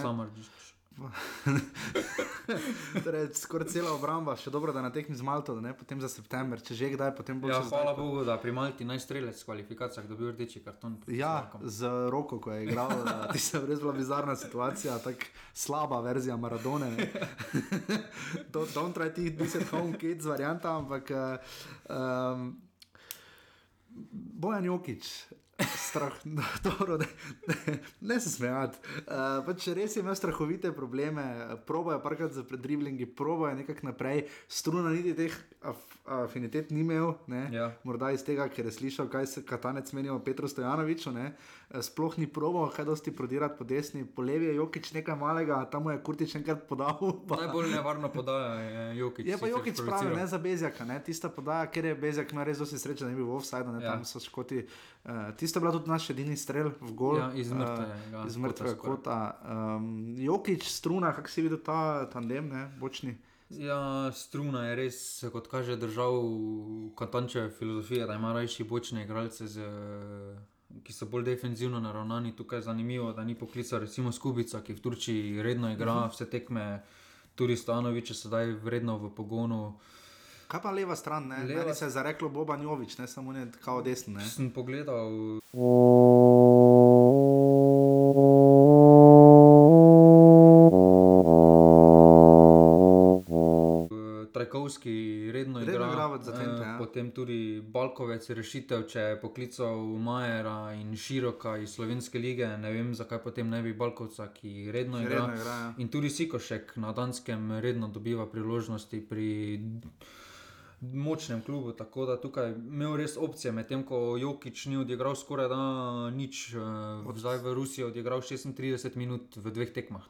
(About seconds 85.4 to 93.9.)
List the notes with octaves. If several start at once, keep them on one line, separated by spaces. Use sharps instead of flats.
B2
C#3
C#3
D3
E3
F#2
E2
F#2
E2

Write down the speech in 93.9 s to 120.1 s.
eh, Trajkovski redno, Redno igra, igra za Twente, eh, ja. Potem tudi Balkovec, rešitev, če je poklical Majera in Široka iz Slovenske lige. Ne vem, zakaj potem ne bi Balkovca, ki redno igra. redno igra, ja. In tudi Sikošek na Danskem redno dobiva priložnosti pri močnem klubu. Tako da tukaj imel res opcije, medtem ko Jokič ni odigral skoraj da nič, eh, zdaj v Rusiji je odigral 36 minut v dveh tekmah.